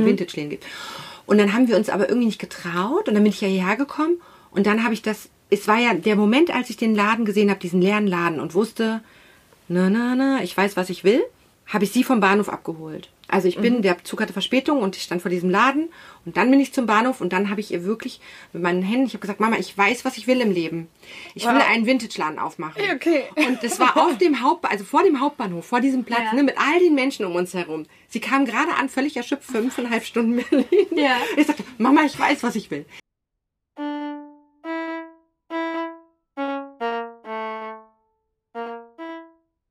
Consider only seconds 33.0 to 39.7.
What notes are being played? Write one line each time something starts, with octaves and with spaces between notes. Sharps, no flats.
D4
E4
E4
C#4
A#3
A3
A#3
E4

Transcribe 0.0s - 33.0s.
Vintage-Läden gibt. Und dann haben wir uns aber irgendwie nicht getraut und dann bin ich ja hierher gekommen und dann habe ich das, es war ja der Moment, als ich den Laden gesehen habe, diesen leeren Laden und wusste, na, na, na, ich weiß, was ich will, habe ich sie vom Bahnhof abgeholt. Also ich bin, der Zug hatte Verspätung und ich stand vor diesem Laden und dann bin ich zum Bahnhof und dann habe ich ihr wirklich mit meinen Händen, ich habe gesagt, Mama, ich weiß, was ich will im Leben. Ich will Wow. einen Vintage-Laden aufmachen. Okay. Und das war auf dem Haupt, also vor dem Hauptbahnhof, vor diesem Platz, Ja. ne, mit all den Menschen um uns herum. Sie kam gerade an, völlig erschöpft, fünfeinhalb Stunden Berlin. Ja. Ich sagte, Mama, ich weiß, was ich will.